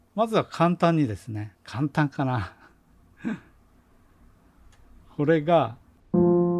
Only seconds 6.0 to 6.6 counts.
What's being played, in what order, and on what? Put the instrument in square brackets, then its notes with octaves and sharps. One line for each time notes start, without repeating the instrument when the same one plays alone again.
[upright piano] F3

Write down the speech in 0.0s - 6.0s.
まずは簡単にですね。簡単かな。これが